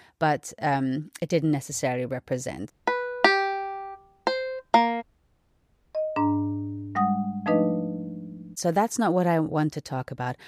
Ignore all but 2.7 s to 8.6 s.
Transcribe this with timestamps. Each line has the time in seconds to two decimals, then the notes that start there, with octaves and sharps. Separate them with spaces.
2.87 B4
3.24 G4
4.27 C5
4.74 A#3
5.95 D#5
6.16 G#2 D4 A#5
6.95 G3 G#3 F#5 D#6
7.46 F3 A3 D4 D#4 B4 D#5